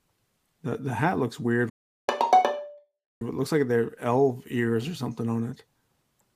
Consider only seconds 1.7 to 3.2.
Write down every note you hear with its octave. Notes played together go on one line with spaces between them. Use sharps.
D5
A#5
F#5
D5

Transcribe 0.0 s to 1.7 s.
the the hat looks weird.